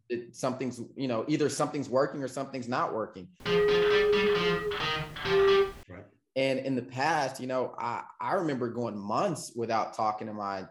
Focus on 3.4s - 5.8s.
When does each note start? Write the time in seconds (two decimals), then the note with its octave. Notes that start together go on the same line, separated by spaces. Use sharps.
3.46 F3 G#4
3.69 F3
3.91 G3
4.14 G3
4.36 F3
4.81 D#3
5.25 F3 G4
5.48 G3